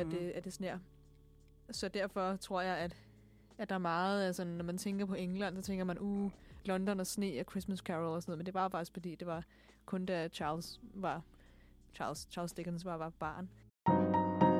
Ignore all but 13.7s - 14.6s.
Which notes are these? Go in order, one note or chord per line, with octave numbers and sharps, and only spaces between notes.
G2 F#3 C4 D#4 A#5
A#5
F#3 C4 D#4 A#5